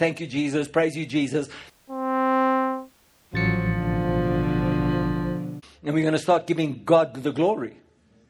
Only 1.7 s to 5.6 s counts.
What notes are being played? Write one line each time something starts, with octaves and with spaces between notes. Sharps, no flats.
C4
A1 F3 F#3 A6 C#7
B2 D3